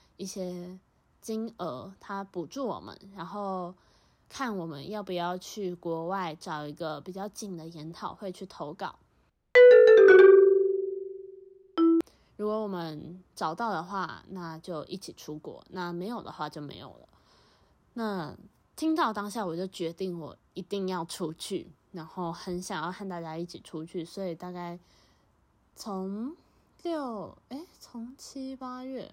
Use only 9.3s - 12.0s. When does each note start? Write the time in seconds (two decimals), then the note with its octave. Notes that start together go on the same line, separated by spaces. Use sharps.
9.55 B4
9.71 A4
9.87 A4
9.97 G4
10.08 F#4
10.19 G4
11.78 E4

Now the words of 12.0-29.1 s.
如果我们找到的话，那就一起出国；那没有的话就没有了。那听到当下，我就决定我一定要出去。然后很想要和大家一起出去，所以大概从六哎，从七八月，